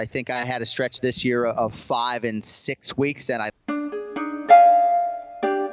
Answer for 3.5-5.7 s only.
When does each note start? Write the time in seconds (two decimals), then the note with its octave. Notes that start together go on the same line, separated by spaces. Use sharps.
3.68 D4
3.92 G#4
4.16 D4 D#4
4.48 D5 E5 F5 G#5
5.43 D4 G4 D5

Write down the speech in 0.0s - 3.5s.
I think I had a stretch this year of five and six weeks, and I